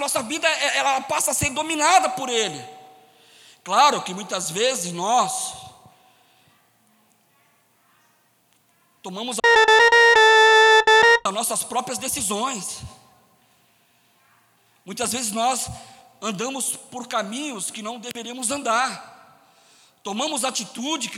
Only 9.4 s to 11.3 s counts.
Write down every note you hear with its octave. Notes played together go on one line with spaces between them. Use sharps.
A#4
A4
A4
A#4
A#4
A4
A4
A#4